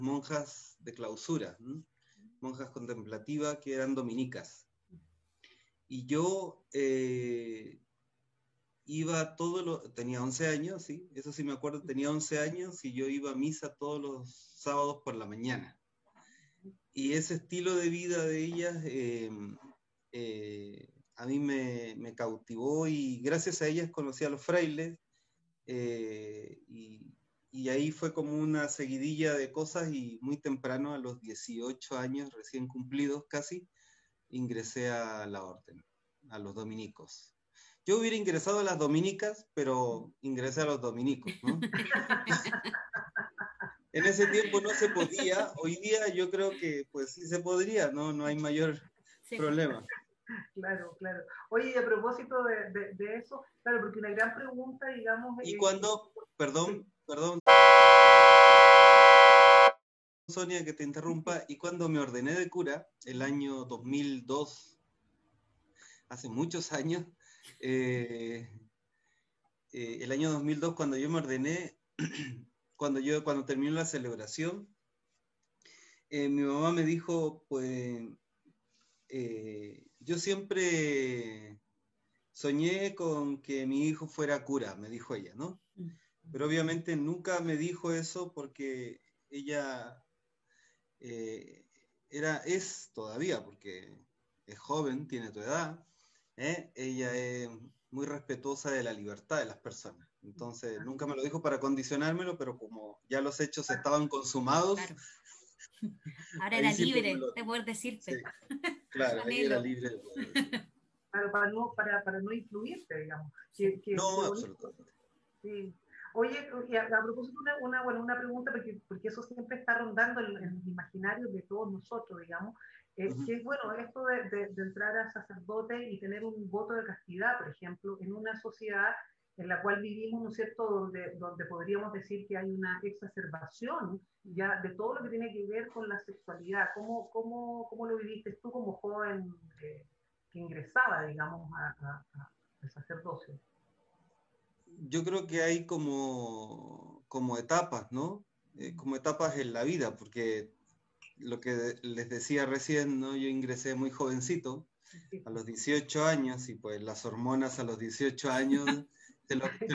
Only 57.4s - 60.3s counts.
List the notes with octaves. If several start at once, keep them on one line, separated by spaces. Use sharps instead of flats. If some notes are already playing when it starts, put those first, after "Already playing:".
B4 C#5 E5 G5 C6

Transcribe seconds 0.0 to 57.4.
monjas de clausura, monjas contemplativas que eran dominicas. Y yo eh, iba todo lo, tenía 11 años, sí, eso sí me acuerdo, tenía 11 años y yo iba a misa todos los sábados por la mañana. Y ese estilo de vida de ellas a mí me, cautivó y gracias a ellas conocí a los frailes eh, y, ahí fue como una seguidilla de cosas y muy temprano, a los 18 años recién cumplidos casi, ingresé a la orden, a los dominicos. Yo hubiera ingresado a las dominicas, pero ingresé a los dominicos, en ese tiempo no se podía, hoy día yo creo que pues sí se podría, no, no hay mayor problema. Claro, claro. Oye, y a propósito de, de, eso, claro, porque una gran pregunta, digamos... Y cuando, perdón, perdón